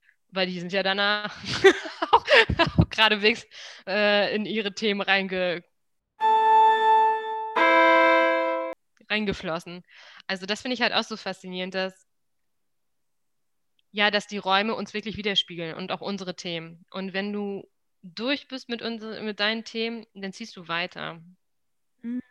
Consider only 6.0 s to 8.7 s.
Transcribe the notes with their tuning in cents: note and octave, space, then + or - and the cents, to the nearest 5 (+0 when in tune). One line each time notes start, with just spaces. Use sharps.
A4 +0 A5 +5
E4 +0 C5 +0